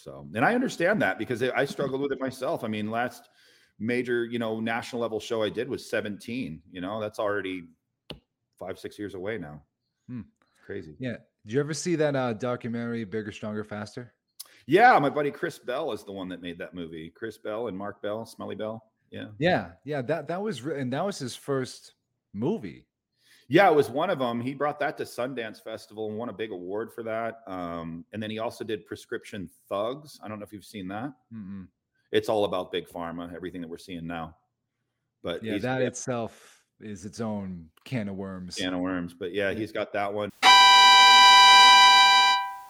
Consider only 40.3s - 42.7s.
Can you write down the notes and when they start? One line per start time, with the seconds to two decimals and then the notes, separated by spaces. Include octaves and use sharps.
40.43 G5 B5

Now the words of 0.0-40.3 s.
So, and I understand that because I struggled with it myself. I mean, last major, you know, national level show I did was 17. You know, that's already five, six years away now. Hmm. Crazy. Yeah. Did you ever see that uh, documentary, Bigger, Stronger, Faster? Yeah, my buddy Chris Bell is the one that made that movie. Chris Bell and Mark Bell, Smelly Bell. Yeah. Yeah, yeah. That that was and that was his first movie. Yeah, it was one of them. He brought that to Sundance Festival and won a big award for that. Um, and then he also did Prescription Thugs. I don't know if you've seen that. Mm-mm. It's all about big pharma, everything that we're seeing now. But Yeah, that itself is its own can of worms. can of worms. But yeah, Yeah. he's got that one.